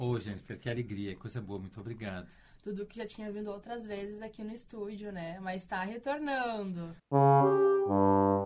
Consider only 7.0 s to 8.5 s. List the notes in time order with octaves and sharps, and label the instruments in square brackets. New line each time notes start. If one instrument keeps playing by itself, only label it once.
[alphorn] C#3
G4
G2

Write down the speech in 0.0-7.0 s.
Oi, Jennifer, que alegria, coisa boa, muito obrigado. Dudu que já tinha vindo outras vezes aqui no estúdio, né? Mas está retornando.